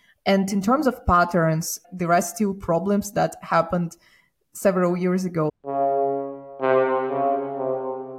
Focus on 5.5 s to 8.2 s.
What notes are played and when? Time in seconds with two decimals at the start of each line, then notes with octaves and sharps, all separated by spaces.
5.66 C#3
6.61 C3
7.09 C#3
7.57 C3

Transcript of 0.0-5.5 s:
And in terms of patterns, there are still problems that happened several years ago.